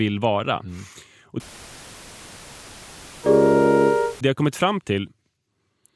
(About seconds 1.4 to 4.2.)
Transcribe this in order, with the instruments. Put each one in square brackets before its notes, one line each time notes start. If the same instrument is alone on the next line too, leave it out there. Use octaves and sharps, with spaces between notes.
[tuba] C#2 [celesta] G4 G#4 D5 [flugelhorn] A#4